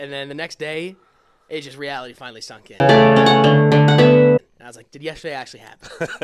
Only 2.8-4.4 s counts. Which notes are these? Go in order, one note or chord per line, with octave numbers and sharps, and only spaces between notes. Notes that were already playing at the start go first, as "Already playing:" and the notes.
Already playing: C#3 E3 B3
A3 D5
C#4
F#5
D3
D3
F#5
B3 E5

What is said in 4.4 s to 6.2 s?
And I was like, did yesterday actually happen?